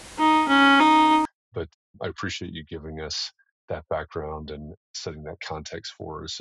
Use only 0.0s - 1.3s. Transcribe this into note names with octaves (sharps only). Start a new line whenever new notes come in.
D#4
C#4
D#4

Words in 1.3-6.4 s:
But I appreciate you giving us that background and setting that context for us.